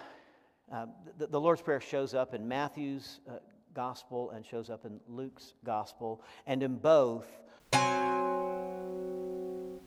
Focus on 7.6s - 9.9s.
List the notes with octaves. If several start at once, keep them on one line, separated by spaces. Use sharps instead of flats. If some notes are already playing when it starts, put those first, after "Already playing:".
F#3 C4 G#5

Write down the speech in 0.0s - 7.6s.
uh, the, the, Lord's Prayer shows up in Matthew's uh, gospel and shows up in Luke's gospel. And in both,